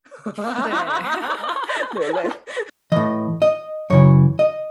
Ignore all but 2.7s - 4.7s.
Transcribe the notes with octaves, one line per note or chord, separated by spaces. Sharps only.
A2 E3 D#5
D#5
F#2 C#3 E3 C#5
D#5